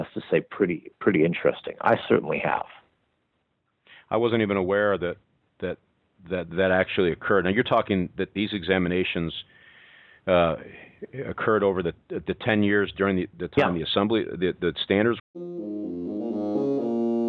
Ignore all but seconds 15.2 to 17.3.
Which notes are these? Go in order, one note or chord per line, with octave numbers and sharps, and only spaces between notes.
F3
G#2
F2
G#2
A#2
G#2
C#3
A#2